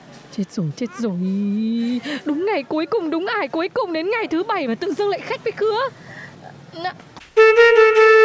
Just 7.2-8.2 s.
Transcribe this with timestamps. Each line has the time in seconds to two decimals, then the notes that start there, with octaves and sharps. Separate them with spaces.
7.37 A4
7.56 A#4
7.76 A4
7.95 A4